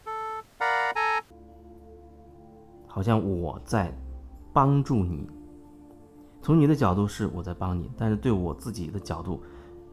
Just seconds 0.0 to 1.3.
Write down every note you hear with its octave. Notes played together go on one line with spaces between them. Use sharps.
A4
A#4 D5 F5 F#5 A#5 B5
A4 G#5 A#5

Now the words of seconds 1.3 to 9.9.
好像我在帮助你。从你的角度是我在帮你，但是对我自己的角度，